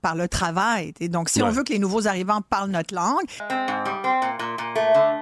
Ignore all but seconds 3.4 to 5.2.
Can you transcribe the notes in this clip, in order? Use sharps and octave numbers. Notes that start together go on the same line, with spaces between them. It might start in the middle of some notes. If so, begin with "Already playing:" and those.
Already playing: G#3
C4
G#2
G3
C4
A#2
A#2
A#2
A3
D3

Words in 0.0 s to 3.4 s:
par le travail. Et donc, si on veut que les nouveaux arrivants parlent notre langue,